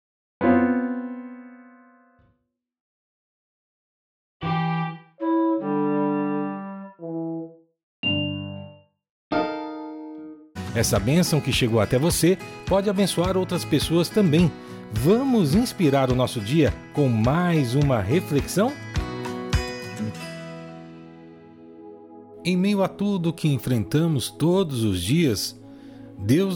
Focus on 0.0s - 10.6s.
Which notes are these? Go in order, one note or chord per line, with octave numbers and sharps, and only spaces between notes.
B3 C4 F4 C#5
E3 G4
E4 C#5
D3 G3
E3
G2 D3 F7
D#4 A4 A#4 F5 A5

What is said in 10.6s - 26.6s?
Essa bênção que chegou até você pode abençoar outras pessoas também. Vamos inspirar o nosso dia com mais uma reflexão? Em meio a tudo que enfrentamos todos os dias, Deus